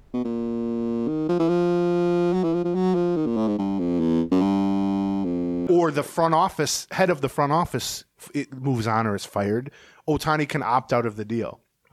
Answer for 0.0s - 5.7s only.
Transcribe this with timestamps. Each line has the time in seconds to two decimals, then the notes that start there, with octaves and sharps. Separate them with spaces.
0.14 B2
0.25 A#2
1.08 D#3
1.29 F3
1.39 E3
1.49 F3
2.33 F#3
2.44 E3
2.54 F3
2.65 F3
2.75 F#3
2.95 F3
3.16 D#3
3.27 A#2
3.37 A2
3.48 G#2
3.59 G2
3.79 F2
4.00 E2
4.32 F#2
4.41 G2
5.24 F2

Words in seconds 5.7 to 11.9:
or the front office head of the front office it moves on or is fired, Ohtani can opt out of the deal.